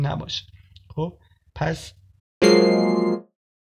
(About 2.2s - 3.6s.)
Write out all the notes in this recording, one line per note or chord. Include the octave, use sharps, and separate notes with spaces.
F3 F#3 G#3 A#3 C7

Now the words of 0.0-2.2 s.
نباشه. خب؟ پس